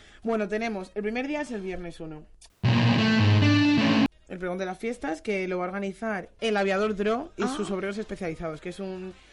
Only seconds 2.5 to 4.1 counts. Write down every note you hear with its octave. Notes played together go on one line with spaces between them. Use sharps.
B1 A#2
A3
G#2
D4
A3 C#4